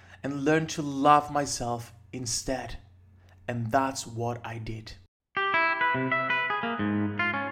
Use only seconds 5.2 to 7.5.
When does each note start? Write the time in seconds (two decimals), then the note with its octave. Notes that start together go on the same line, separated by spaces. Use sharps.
5.37 G4
5.54 E4
5.81 B4
5.95 C3
6.12 E5
6.30 B4
6.50 G#4
6.63 A#3
6.79 G#2
7.19 F4
7.34 C#4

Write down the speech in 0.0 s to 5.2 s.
and learn to love myself instead. And that's what I did.